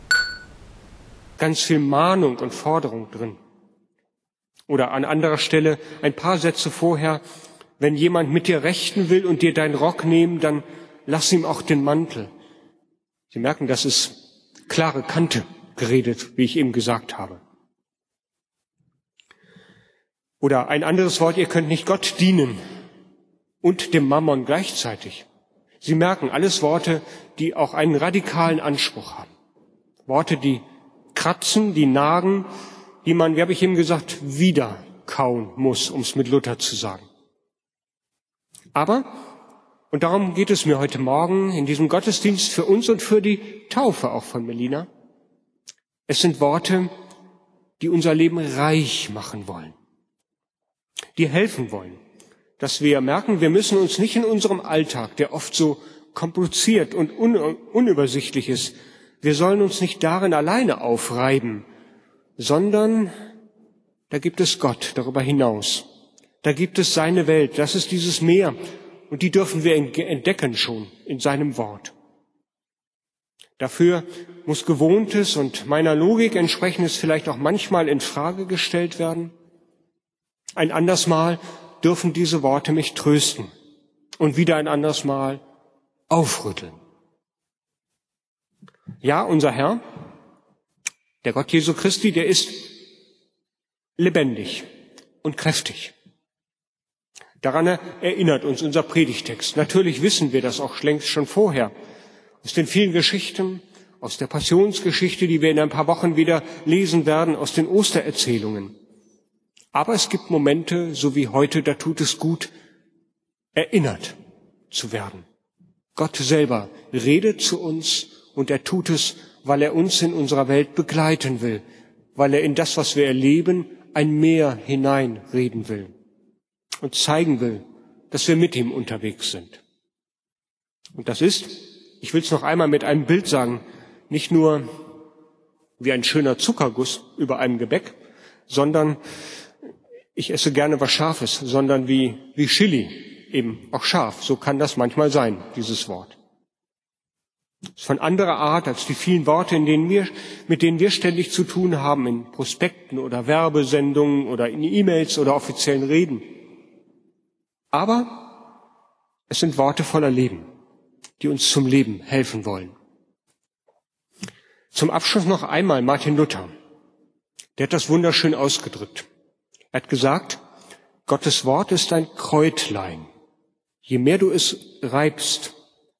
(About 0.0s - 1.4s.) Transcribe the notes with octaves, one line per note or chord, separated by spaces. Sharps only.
F#6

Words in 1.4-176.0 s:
ganz viel Mahnung und Forderung drin. Oder an anderer Stelle, ein paar Sätze vorher, wenn jemand mit dir rechten will und dir deinen Rock nehmen, dann lass ihm auch den Mantel. Sie merken, das ist klare Kante geredet, wie ich eben gesagt habe. Oder ein anderes Wort, ihr könnt nicht Gott dienen und dem Mammon gleichzeitig. Sie merken alles Worte, die auch einen radikalen Anspruch haben. Worte, die kratzen, die nagen, die man, wie habe ich eben gesagt, wieder kauen muss, um es mit Luther zu sagen. Aber und darum geht es mir heute Morgen in diesem Gottesdienst für uns und für die Taufe auch von Melina. Es sind Worte, die unser Leben reich machen wollen, die helfen wollen, dass wir merken, wir müssen uns nicht in unserem Alltag, der oft so kompliziert und un unübersichtlich ist, wir sollen uns nicht darin alleine aufreiben, sondern da gibt es Gott darüber hinaus. Da gibt es seine Welt. Das ist dieses Meer, und die dürfen wir entdecken schon in seinem Wort. Dafür muss Gewohntes und meiner Logik entsprechendes vielleicht auch manchmal in Frage gestellt werden. Ein anderes Mal dürfen diese Worte mich trösten und wieder ein anderes Mal aufrütteln. Ja, unser Herr, der Gott Jesu Christi, der ist lebendig und kräftig. Daran erinnert uns unser Predigtext. Natürlich wissen wir das auch längst schon vorher. Aus den vielen Geschichten, aus der Passionsgeschichte, die wir in ein paar Wochen wieder lesen werden, aus den Ostererzählungen. Aber es gibt Momente, so wie heute, da tut es gut, erinnert zu werden. Gott selber redet zu uns und er tut es, weil er uns in unserer Welt begleiten will, weil er in das, was wir erleben, ein Meer hineinreden will und zeigen will, dass wir mit ihm unterwegs sind. Und das ist, ich will es noch einmal mit einem Bild sagen, nicht nur wie ein schöner Zuckerguss über einem Gebäck, sondern ich esse gerne was Scharfes, sondern wie, wie Chili, eben auch scharf. So kann das manchmal sein, dieses Wort. Ist von anderer Art als die vielen Worte, denen wir, mit denen wir ständig zu tun haben, in Prospekten oder Werbesendungen oder in E-Mails oder offiziellen Reden. Aber es sind Worte voller Leben, die uns zum Leben helfen wollen. Zum Abschluss noch einmal Martin Luther. Der hat das wunderschön ausgedrückt. Er hat gesagt, Gottes Wort ist ein Kräutlein. Je mehr du es reibst,